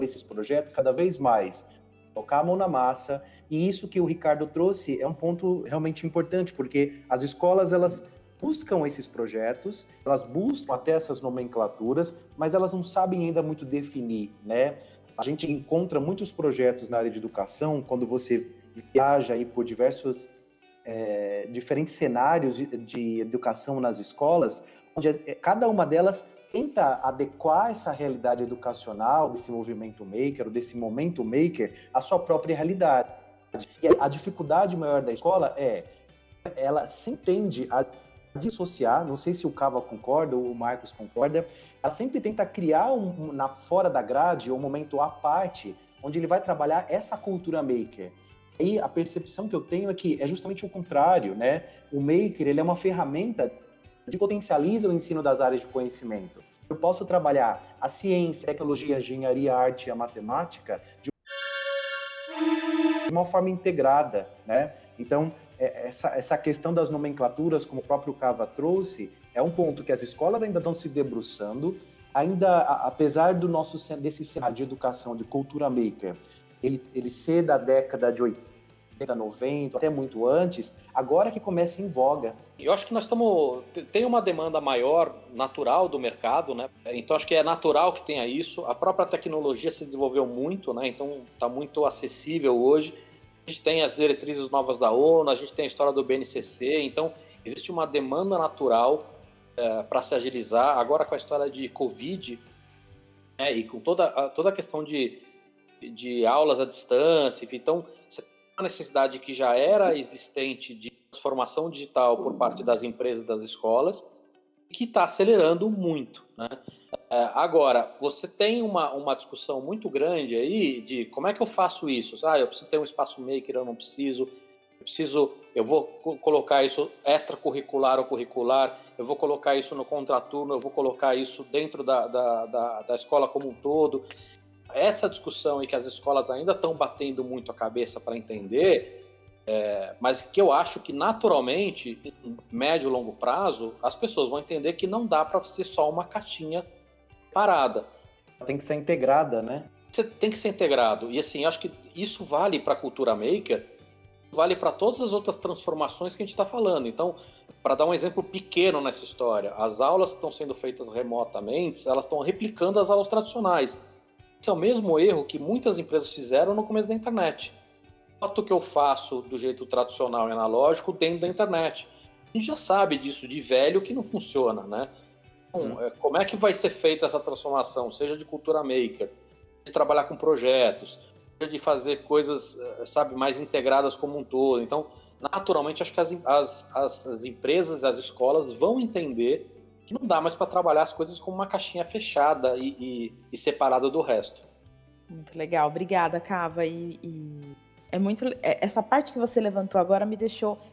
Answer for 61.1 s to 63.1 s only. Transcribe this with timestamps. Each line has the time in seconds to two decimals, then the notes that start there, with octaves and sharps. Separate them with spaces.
61.24 C#5 F6 G6 A6
62.27 D#4 E4 A5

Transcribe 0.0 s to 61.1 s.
esses projetos cada vez mais, colocar a mão na massa, e isso que o Ricardo trouxe é um ponto realmente importante, porque as escolas, elas buscam esses projetos, elas buscam até essas nomenclaturas, mas elas não sabem ainda muito definir, né? A gente encontra muitos projetos na área de educação, quando você viaja aí por diversos é, diferentes cenários de, de, educação nas escolas, onde é, cada uma delas tenta adequar essa realidade educacional, desse movimento maker, desse momento maker, à sua própria realidade. E a dificuldade maior da escola é ela se entende a dissociar, não sei se o Cava concorda ou o Marcos concorda, ela sempre tenta criar um, um, na fora da grade um momento à parte onde ele vai trabalhar essa cultura maker. E a percepção que eu tenho é que é justamente o contrário, né? O maker ele é uma ferramenta que potencializa o ensino das áreas de conhecimento. Eu posso trabalhar a ciência, a tecnologia, a engenharia, a arte e a matemática de